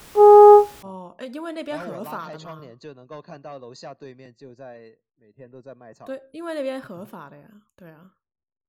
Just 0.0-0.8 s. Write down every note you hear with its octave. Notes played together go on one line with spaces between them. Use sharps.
G#4